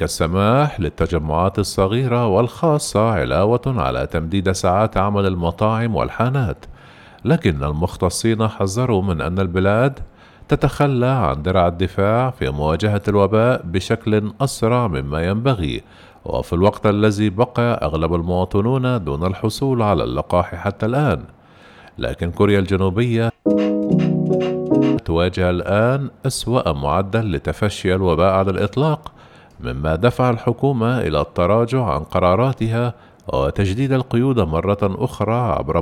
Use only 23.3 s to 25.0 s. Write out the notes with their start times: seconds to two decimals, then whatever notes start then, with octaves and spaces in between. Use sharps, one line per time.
23.46 G#3 D#4 B4 D#5
23.88 D#3 F#3 B3
24.29 B3 F#4 C#5
24.70 C#3 B3 D#4 G#4 D#5